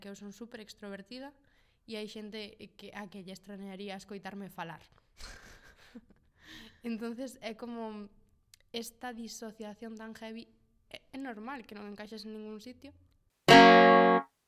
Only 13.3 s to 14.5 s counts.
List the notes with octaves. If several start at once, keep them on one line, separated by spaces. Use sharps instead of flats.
F#3 A#3 C#4